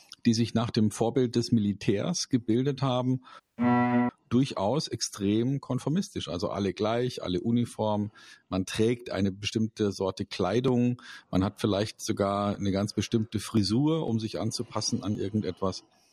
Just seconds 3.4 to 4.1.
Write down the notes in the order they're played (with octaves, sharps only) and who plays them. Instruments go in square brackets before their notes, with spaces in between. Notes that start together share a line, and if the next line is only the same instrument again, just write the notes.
[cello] B2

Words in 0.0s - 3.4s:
die sich nach dem Vorbild des Militärs gebildet haben,